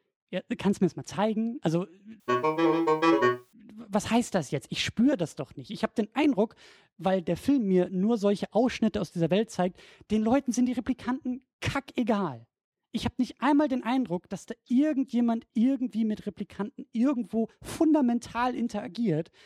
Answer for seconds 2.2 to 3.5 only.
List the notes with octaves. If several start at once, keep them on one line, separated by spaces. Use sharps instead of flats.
B2
D#3
E3
D#3
E3
D#3
E3
C#3
B2